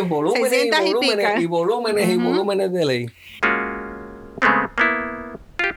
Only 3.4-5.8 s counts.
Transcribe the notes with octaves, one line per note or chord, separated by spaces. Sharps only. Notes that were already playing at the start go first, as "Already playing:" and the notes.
G#3 A#3 C#4 F4 F#4
C#3 G#3 A3 B3 C4
A#3 B3 E4
F4 G4